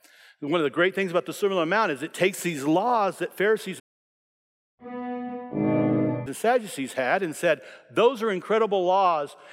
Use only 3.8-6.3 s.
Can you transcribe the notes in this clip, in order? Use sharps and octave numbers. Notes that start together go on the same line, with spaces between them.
B3
G#1 B2 D4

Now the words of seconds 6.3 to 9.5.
and Sadducees had and said, those are incredible laws.